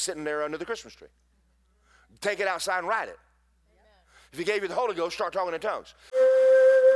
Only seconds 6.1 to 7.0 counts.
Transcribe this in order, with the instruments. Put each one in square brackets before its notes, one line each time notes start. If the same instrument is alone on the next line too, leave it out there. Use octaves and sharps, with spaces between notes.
[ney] C5